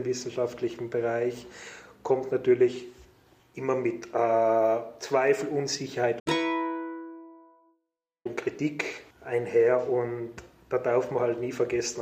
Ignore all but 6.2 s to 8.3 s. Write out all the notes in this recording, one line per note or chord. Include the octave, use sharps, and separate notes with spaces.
E4 B4 A#5 C#6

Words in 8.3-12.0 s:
und Kritik einher und da darf man halt nie vergessen,